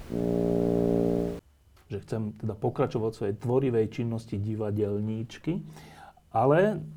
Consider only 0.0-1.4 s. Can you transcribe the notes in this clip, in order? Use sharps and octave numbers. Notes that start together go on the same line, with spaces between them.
A#1